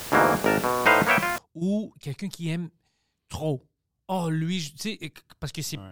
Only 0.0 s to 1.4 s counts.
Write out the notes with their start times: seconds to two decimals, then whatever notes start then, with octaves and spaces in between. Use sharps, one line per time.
0.12 D2 G#2 B2 E3 A#3
0.44 G#1 A#4 A5
0.64 B2
0.86 A2 D#4 B4 C5 F5
1.06 A#3 B3 C#5 E5 G5
1.23 F4